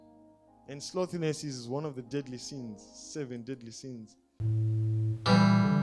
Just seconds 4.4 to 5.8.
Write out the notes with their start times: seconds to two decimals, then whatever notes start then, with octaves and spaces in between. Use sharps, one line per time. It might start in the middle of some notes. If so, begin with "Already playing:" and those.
Already playing: A2
5.26 A#2 E3 G3
5.63 D3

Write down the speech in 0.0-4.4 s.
And slothiness is one of the deadly sins, seven deadly sins.